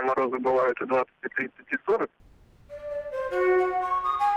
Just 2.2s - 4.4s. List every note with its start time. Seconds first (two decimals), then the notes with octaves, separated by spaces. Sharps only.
2.70 D5
2.90 D5
3.11 C5
3.30 F#4
3.58 F#5
3.81 C#6
4.03 D#6
4.19 G#5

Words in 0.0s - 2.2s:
морозы бывают и 20, и 30, и 40